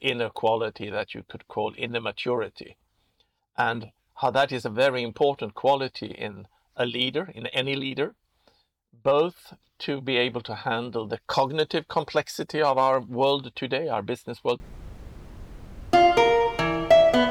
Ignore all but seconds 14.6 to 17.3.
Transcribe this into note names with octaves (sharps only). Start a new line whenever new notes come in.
F4
A#4
E3
E5
B3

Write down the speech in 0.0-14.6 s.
inner quality that you could call inner maturity and how that is a very important quality in a leader, in any leader, both to be able to handle the cognitive complexity of our world today, our business world